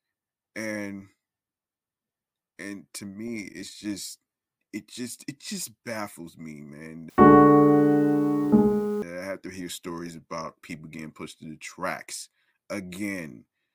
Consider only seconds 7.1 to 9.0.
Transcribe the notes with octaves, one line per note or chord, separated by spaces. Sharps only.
D3 G#3 F#4
G#3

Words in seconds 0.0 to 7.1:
And and to me, it's just it just it just baffles me, man.